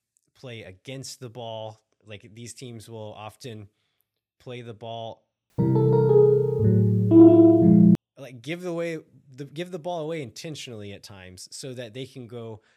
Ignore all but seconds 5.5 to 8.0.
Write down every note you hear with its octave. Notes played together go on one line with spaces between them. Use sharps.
C3 E3 G3 A#4
A4
A#4
G#4
A2 F#3
E4
F4
E4
A#2 F3 G#3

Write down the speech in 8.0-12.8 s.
like give the way the give the ball away intentionally at times so that they can go